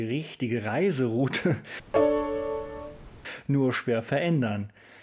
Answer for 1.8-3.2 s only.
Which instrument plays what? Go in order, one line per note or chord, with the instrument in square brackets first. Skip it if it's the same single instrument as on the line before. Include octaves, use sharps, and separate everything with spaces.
[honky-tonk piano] D4 A4 C#5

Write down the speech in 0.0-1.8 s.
richtige Reiseroute